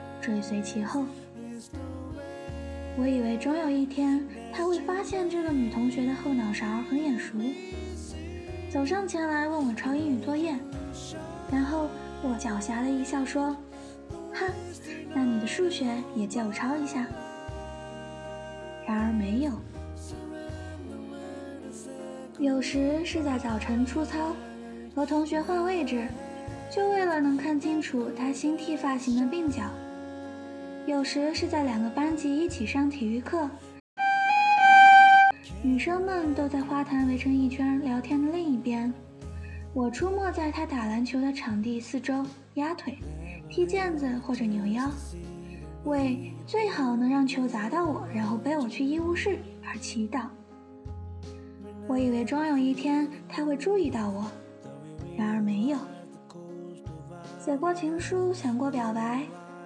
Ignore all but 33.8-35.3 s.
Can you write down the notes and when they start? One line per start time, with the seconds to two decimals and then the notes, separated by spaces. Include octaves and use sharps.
33.99 G5
34.29 G#5
34.60 G5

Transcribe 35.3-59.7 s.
女生们都在花坛围成一圈聊天的另一边，我出没在他打篮球的场地四周压腿、踢毽子或者扭腰，为最好能让球砸到我，然后背我去医务室。而祈祷。我以为终有一天他会注意到我，然而没有。写过情书，想过表白，